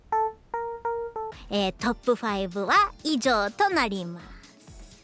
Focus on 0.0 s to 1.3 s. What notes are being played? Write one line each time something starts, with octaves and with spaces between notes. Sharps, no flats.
A4
A#4
A#4
A4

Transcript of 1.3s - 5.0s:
えートップ5は以上となります。